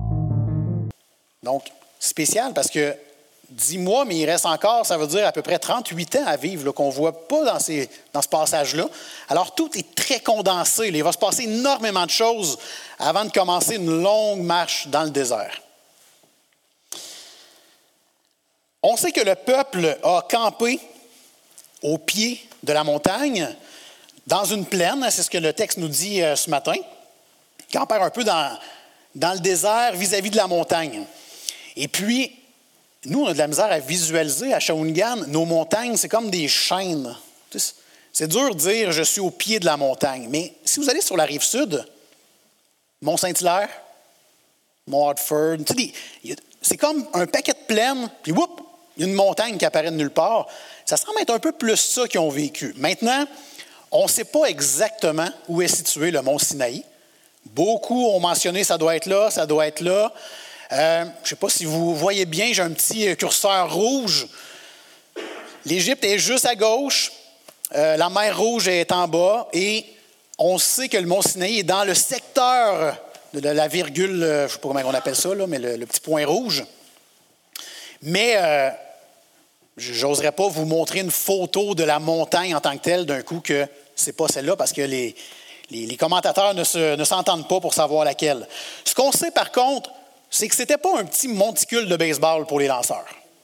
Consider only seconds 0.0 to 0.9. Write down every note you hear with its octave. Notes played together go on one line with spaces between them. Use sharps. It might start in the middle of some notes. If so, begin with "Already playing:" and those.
Already playing: A1
D#3
A2 D3
D#3
F3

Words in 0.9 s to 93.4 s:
Donc, spécial parce que 10 mois, mais il reste encore, ça veut dire à peu près 38 ans à vivre, qu'on ne voit pas dans, ce passage-là. Alors, tout est très condensé. Il va se passer énormément de choses avant de commencer une longue marche dans le désert. On sait que le peuple a campé au pied de la montagne dans une plaine, c'est ce que le texte nous dit euh, ce matin. Ils campèrent un peu dans, dans le désert vis-à-vis de la montagne. Et puis, nous, on a de la misère à visualiser à Shawinigan, nos montagnes, c'est comme des chaînes. C'est dur de dire je suis au pied de la montagne. Mais si vous allez sur la rive sud, Mont-Saint-Hilaire, Mont-Hartford, c'est comme un paquet de plaines, puis whoop, une montagne qui apparaît de nulle part. Ça semble être un peu plus ça qu'ils ont vécu. Maintenant, on ne sait pas exactement où est situé le mont Sinaï. Beaucoup ont mentionné ça doit être là, ça doit être là. Euh, je ne sais pas si vous voyez bien, j'ai un petit curseur rouge. L'Égypte est juste à gauche, euh, la mer Rouge est en bas et on sait que le mont Sinaï est dans le secteur de la virgule, euh, je ne sais pas comment on appelle ça, mais le, petit point rouge. Mais je n'oserais pas vous montrer une photo de la montagne en tant que telle d'un coup que ce n'est pas celle-là parce que les, les, commentateurs ne, s'entendent pas pour savoir laquelle. Ce qu'on sait par contre, c'est que ce n'était pas un petit monticule de baseball pour les lanceurs.